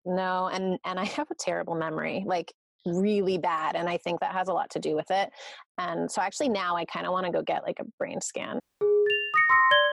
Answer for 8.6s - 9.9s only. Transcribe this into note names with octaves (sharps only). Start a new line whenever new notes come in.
G#4
A6 F7
D#6 A#6 C#7
C6 E6 A#6 C#7
D5 G#6 G7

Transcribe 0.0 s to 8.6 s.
No, and and I have a terrible memory, like really bad, and I think that has a lot to do with it. And so actually now I kind of want to go get like a brain scan.